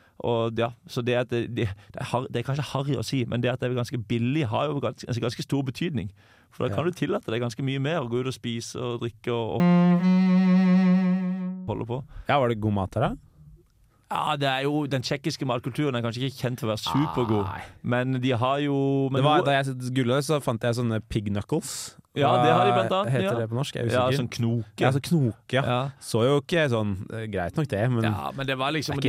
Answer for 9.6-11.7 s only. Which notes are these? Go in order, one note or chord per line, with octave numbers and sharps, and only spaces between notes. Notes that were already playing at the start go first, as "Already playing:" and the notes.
Already playing: F3
F#3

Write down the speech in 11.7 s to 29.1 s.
holde på. Ja, Var det god mat der, da? Ja, det er jo Den tsjekkiske matkulturen er kanskje ikke kjent for å være supergod, Nei. men de har jo men Det var, da jeg googla det, så fant jeg sånne pig knuckles. Ja, det har de blant annet, Heter ja. det på norsk? Jeg er usikker. Ja, sånn knoke. Ja, så knoke, ja. Ja. Så jo ikke sånn eh, Greit nok, det, men Ja, men det var liksom Det